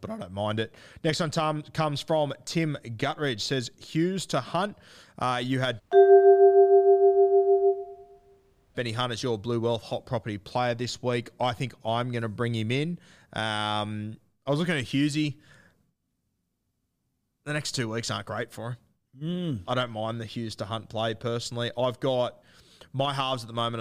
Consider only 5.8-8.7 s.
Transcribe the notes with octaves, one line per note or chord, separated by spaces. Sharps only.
G4 F5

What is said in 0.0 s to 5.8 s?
but I don't mind it. Next one Tom, comes from Tim Gutridge. Says Hughes to Hunt. Uh, you had